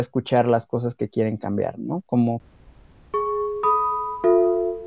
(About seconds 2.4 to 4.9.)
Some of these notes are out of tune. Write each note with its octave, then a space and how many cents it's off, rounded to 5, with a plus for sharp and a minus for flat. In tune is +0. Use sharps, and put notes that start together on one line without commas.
G#4 +0 C#6 +0
A4 -45 B5 +0 D#6 +0
F4 +40 A4 +25 E5 +25